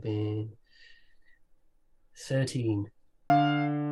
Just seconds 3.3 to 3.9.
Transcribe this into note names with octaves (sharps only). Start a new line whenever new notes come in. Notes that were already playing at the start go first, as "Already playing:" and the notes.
Already playing: D3 F5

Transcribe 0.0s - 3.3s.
been 13,